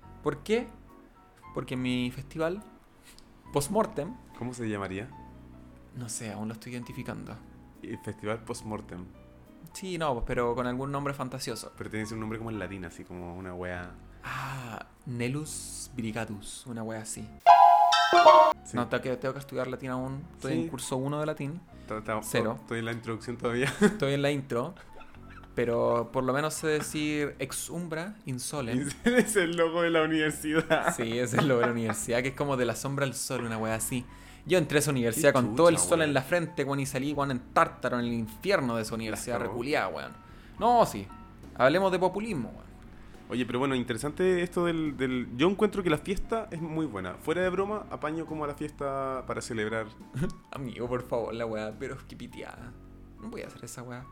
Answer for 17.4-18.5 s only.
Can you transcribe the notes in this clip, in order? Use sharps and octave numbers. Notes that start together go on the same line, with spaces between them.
F5 G5 G#5 B5
E6 G6 A6 A#6
F4 D6 F6
D#4 D#5 A#5 C6 C#6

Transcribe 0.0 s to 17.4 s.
¿Por qué? Porque mi festival, postmortem, ¿Cómo se llamaría? no sé, aún lo estoy identificando. El Festival Postmortem. Sí, no, pero con algún nombre fantasioso. Pero tiene un nombre como en latín, así como una wea. Ah, Nelus Brigadus, una wea así.